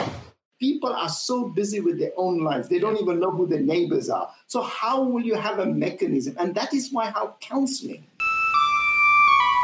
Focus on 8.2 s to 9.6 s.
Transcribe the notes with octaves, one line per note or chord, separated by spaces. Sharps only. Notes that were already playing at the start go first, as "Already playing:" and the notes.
Already playing: E6
D6
C#6
B5